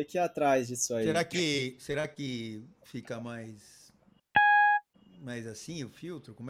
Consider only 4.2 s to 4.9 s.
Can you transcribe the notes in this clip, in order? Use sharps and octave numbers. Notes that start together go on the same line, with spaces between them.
G#5